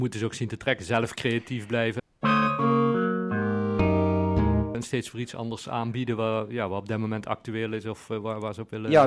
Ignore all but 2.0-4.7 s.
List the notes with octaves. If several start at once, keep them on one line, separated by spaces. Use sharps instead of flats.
D2 A3 C5 C#5 D#6
C#3 A#3
F#3
G#2 G4 A#4
F#2 D#4
D#2 A2 G#3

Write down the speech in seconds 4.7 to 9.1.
en steeds voor iets anders aanbieden waar, ja, wat op dat moment actueel is of waar, waar ze op willen. Ja,